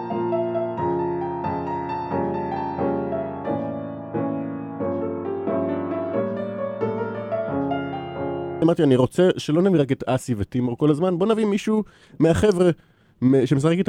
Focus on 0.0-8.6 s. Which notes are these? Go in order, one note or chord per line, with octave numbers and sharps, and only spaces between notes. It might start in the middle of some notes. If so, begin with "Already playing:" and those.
Already playing: A#2 F3 A#3 G5 A5 A#5
A#2 F3 A#3 F5
E5
E5
F2 C#3 F3 A#5
A5
G5
F2 C#3 F3 A5
A#5
A5
F2 C#3 G3 A#3 C#4 A#5
A5
G5
A5
F2 C#3 G3 A#3 C#4 G5
E5
A2 E3 A#3 C#4 D5
A2 E3 A#3 C#4
G2 F3 A#3 C#4 C#5
A4
G4
G2 F3 A#3 C#4 E4
D4
E4
A2 G3 A#3 C#5
D5
C#5
A2 G3 A#3 A4
A#4
D5
E5
F2 C#3 F3 C#4
F5
G5
F2 C#3 F3 C#4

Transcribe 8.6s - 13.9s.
אמרתי, אני רוצה שלא נביא רק את אסי וטימור כל הזמן, בוא נביא מישהו מהחבר'ה שמשחק את